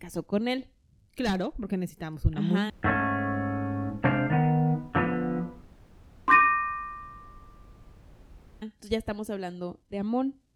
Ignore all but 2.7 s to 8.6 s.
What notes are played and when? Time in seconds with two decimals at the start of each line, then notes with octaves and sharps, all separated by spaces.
2.84 G#2 A3 C#4
4.04 C3 G#3 D4 C5 F5
4.30 D#3 B3
4.95 D3 F3 A#3 B3
6.28 C6 D6 G6 A#6 D#7